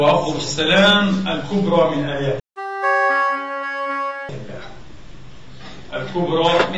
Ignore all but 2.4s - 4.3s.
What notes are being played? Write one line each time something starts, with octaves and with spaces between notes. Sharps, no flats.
G4
C#5
C#4
C#4
C#5
C#4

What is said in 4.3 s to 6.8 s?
الله. الكبرى